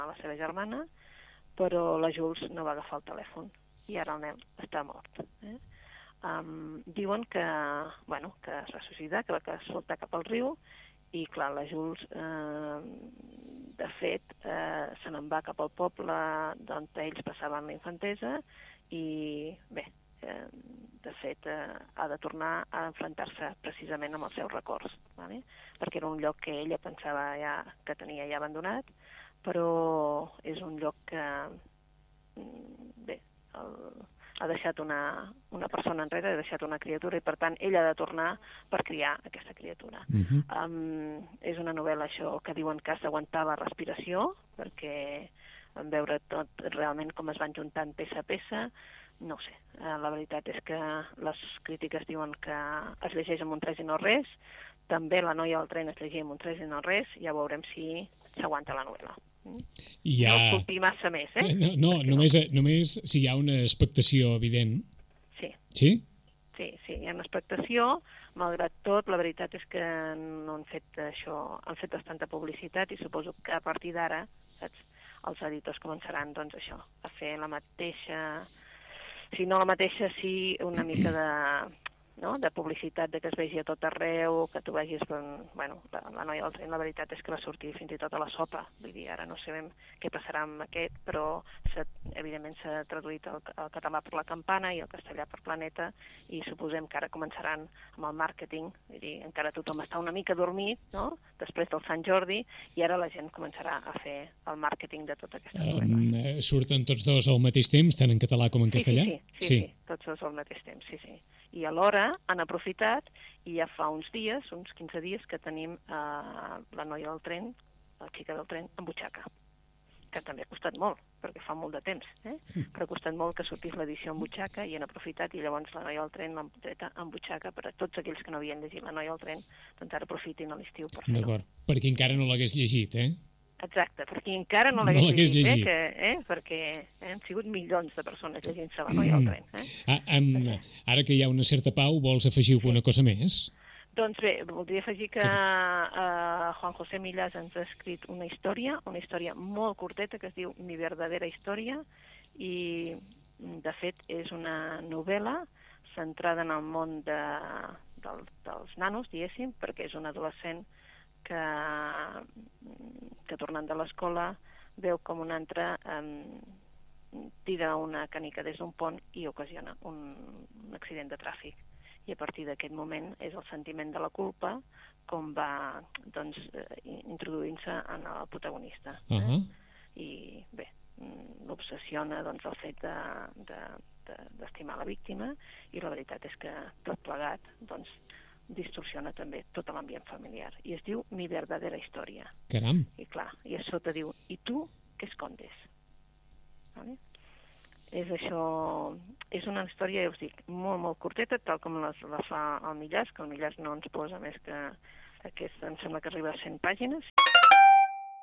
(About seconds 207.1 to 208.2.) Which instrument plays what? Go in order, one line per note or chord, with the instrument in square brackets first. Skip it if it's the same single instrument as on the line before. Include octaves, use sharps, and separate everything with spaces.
[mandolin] C#6
A#5
F5
E6
G5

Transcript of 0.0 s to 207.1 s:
a la seva germana, però la Jules no va agafar el telèfon i ara el Nel està mort. Eh? Um, diuen que, bueno, que es va suïcidar, que va soltar cap al riu i clar, la Jules eh, de fet eh, se n'en va cap al poble d'on ells passaven la infantesa i bé, eh, de fet eh, ha de tornar a enfrontar-se precisament amb els seus records, vale? perquè era un lloc que ella pensava ja que tenia ja abandonat, però és un lloc que mm, bé, el, ha deixat una, una persona enrere, ha deixat una criatura i per tant ell ha de tornar per criar aquesta criatura. Uh -huh. um, és una novel·la això que diuen que la respiració perquè en veure tot realment com es van juntant peça a peça no sé. Eh, la veritat és que les crítiques diuen que es llegeix amb un 3 i no res, també la noia del tren es llegia amb un 3 i no res, ja veurem si s'aguanta la novel·la. I ha... No culpi massa més, eh? No, no només, no. només si hi ha una expectació evident. Sí. Sí? Sí, sí, hi ha una expectació, malgrat tot, la veritat és que no han fet això, han fet bastanta publicitat i suposo que a partir d'ara, saps, els editors començaran, doncs, això, a fer la mateixa, si no la mateixa, sí una mica de, no? de publicitat, de que es vegi a tot arreu, que tu vegis, bueno, la, la noia del tren, la veritat és que va sortir fins i tot a la sopa, vull dir, ara no sabem què passarà amb aquest, però evidentment s'ha traduït el, el català per la campana i el castellà per planeta, i suposem que ara començaran amb el màrqueting, vull dir, encara tothom està una mica dormit, no?, després del Sant Jordi, i ara la gent començarà a fer el màrqueting de tota aquesta um, Surten tots dos al mateix temps, tant en català com en castellà? Sí, sí, sí, sí, sí, tots dos al mateix temps, sí, sí i alhora han aprofitat i ja fa uns dies, uns 15 dies, que tenim eh, la noia del tren, la xica del tren, en butxaca que també ha costat molt, perquè fa molt de temps, eh? però ha costat molt que sortís l'edició en butxaca i han aprofitat i llavors la noia del tren l'han tret en butxaca per a tots aquells que no havien llegit la noia del tren, doncs ara aprofitin a l'estiu per fer-ho. D'acord, perquè encara no l'hagués llegit, eh? Exacte, perquè encara no l'hagués no llegit, llegit. Eh, que, eh, perquè eh, han sigut milions de persones llegint-se la noia al tren. Eh? Ah, um, ara que hi ha una certa pau, vols afegir alguna cosa més? Doncs bé, voldria afegir que uh, Juan José Millas ens ha escrit una història, una història molt curteta que es diu Mi verdadera història i de fet és una novel·la centrada en el món de, del, dels nanos, diguéssim, perquè és un adolescent que, que tornant de l'escola veu com un altre um, tira una canica des d'un pont i ocasiona un, un accident de tràfic. I a partir d'aquest moment és el sentiment de la culpa com va doncs, eh, introduint-se en el protagonista. Eh? Uh -huh. I bé, mm, l'obsessiona doncs, el fet d'estimar de, de, la víctima i la veritat és que tot plegat doncs, distorsiona també tot l'ambient familiar. I es diu Mi verdadera història. Caram! I clar, i a sota diu, i tu què escondes? Vale? És això... És una història, ja us dic, molt, molt curteta, tal com la, la fa el Millàs, que el Millàs no ens posa més que aquest, em sembla que arriba a 100 pàgines,